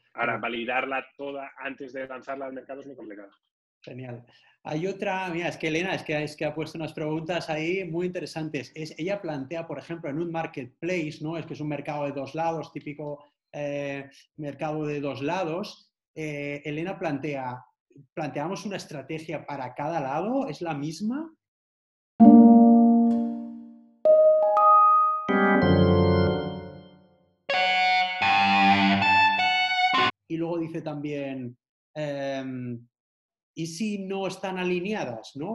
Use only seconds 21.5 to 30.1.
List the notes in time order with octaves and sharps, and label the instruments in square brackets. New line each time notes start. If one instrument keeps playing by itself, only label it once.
[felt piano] A#3 D4
[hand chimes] D#5
G#5
D#6
[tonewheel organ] G3 G#3 B3 C#4 G4
F#2 D3 F3 F#3 C6
[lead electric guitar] C#5 F#5
G2
A5
F#5
C4 F#4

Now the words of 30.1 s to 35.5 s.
y luego dice también, em, y si no están alineadas, ¿no?